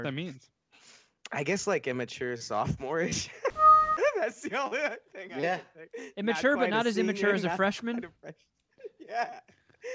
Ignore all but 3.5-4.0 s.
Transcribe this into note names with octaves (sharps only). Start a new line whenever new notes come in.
D#5